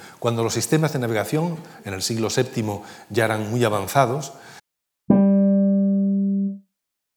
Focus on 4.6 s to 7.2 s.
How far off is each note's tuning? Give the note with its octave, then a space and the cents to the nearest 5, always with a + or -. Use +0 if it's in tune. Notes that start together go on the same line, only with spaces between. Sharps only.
G3 +10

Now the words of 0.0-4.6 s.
cuando los sistemas de navegación en el siglo VII ya eran muy avanzados,